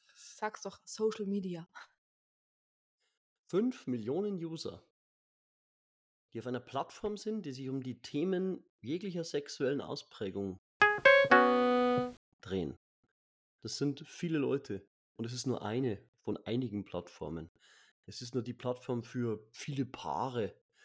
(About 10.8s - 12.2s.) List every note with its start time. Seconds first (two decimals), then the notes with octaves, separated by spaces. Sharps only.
10.82 G#4
11.05 C5 C#5
11.31 B3 C#4 F#4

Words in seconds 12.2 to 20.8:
drehen. Das sind viele Leute und es ist nur eine von einigen Plattformen. Es ist nur die Plattform für viele Paare,